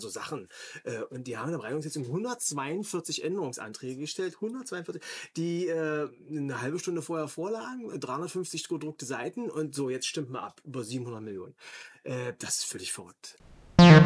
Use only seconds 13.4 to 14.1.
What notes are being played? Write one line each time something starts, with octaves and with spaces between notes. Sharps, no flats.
F3
D#3